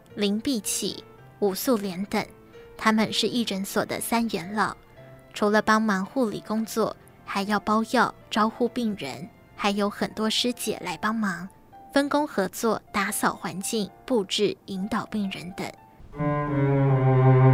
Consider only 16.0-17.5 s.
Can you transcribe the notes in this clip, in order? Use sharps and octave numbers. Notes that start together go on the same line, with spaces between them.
D3
C#3
C3